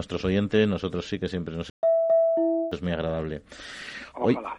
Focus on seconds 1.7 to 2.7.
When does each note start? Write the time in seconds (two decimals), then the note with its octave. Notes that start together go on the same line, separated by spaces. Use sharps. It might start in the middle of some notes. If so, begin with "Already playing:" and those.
1.83 E5
2.10 E5
2.37 E4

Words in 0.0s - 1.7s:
nuestros oyentes, nosotros sí que siempre nos